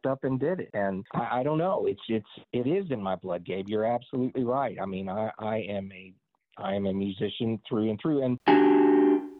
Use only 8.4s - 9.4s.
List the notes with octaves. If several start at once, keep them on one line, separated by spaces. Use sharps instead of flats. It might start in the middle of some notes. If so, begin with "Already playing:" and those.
D4 F#4 G4 G#5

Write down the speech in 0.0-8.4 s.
up and did it. And I, I don't know. It's it's it is in my blood, Gabe. You're absolutely right. I mean, I, I am a I am a musician through and through. And